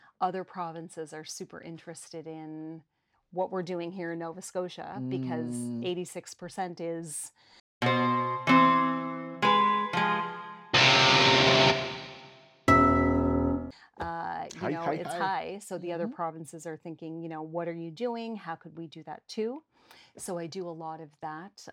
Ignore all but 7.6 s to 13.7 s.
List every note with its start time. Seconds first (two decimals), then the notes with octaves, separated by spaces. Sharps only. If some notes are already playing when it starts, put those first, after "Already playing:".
7.82 B2 C5
8.47 E3 C4
9.42 G#3 B4
9.93 F3 G#3
10.74 C#2 C3
12.68 E1 C#4 E5